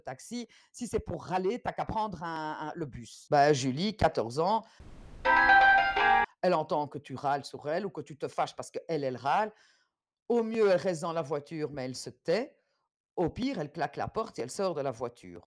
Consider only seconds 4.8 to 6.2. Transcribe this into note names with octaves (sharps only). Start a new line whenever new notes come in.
C4 E4 G4 A#5
G#5
G5
G5
F5
A#3 F4 G#4 G5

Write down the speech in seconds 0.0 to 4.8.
taxi. Si c'est pour râler, t'as qu'à prendre le bus. Bah, Julie, 14 ans,